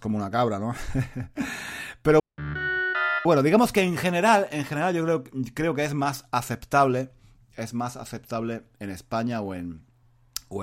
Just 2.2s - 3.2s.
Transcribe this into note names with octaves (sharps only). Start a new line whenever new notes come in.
D2
F#4
D#5 F5 A5 B5